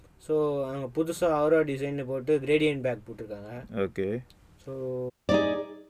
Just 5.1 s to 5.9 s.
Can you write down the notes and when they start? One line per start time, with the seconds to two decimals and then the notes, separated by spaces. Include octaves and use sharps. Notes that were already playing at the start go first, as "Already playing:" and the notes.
5.29 D5
5.31 D#4
5.34 G#4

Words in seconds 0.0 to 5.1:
ஸோ அவங்க புதுசாக அவரா டிசைன் போட்டு கிரேடியன்ட் பேக் போட்டிருக்காங்க. ஓகே. ஸோ